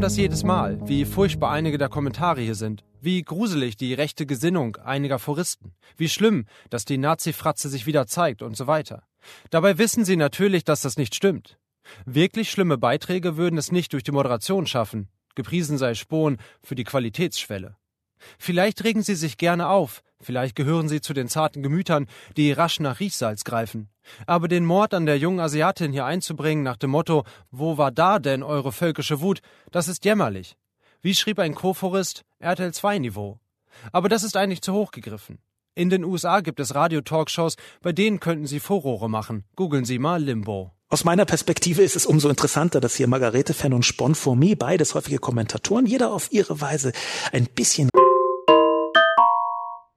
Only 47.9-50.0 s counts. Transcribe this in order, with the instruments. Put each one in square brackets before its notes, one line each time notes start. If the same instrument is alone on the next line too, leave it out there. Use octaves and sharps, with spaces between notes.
[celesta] F#4 G4 C5 C6
E4 A#4 D#5 B5 C6 F7
E5 D#6 G6 A6 G7
F5 A#5 B5 C#6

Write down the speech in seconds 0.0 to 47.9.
das jedes Mal, wie furchtbar einige der Kommentare hier sind, wie gruselig die rechte Gesinnung einiger Foristen, wie schlimm, dass die Nazi-Fratze sich wieder zeigt und so weiter. Dabei wissen Sie natürlich, dass das nicht stimmt. Wirklich schlimme Beiträge würden es nicht durch die Moderation schaffen. Gepriesen sei Spohn für die Qualitätsschwelle. Vielleicht regen Sie sich gerne auf, vielleicht gehören Sie zu den zarten Gemütern, die rasch nach Riechsalz greifen. Aber den Mord an der jungen Asiatin hier einzubringen nach dem Motto Wo war da denn eure völkische Wut, das ist jämmerlich. Wie schrieb ein Koforist, RTL 2 Niveau. Aber das ist eigentlich zu hoch gegriffen. In den USA gibt es Radio-Talkshows, bei denen könnten Sie Furore machen. Googeln Sie mal Limbo. Aus meiner Perspektive ist es umso interessanter, dass hier Margarete Fenn und Spon Fourmi, beides häufige Kommentatoren, jeder auf ihre Weise ein bisschen